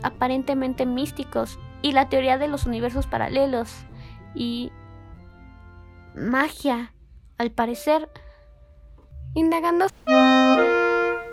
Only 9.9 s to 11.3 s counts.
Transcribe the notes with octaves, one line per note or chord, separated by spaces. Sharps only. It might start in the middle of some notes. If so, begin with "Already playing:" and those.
C4 D#5
F4 A#4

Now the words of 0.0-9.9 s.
aparentemente místicos y la teoría de los universos paralelos y magia. Al parecer, Indagando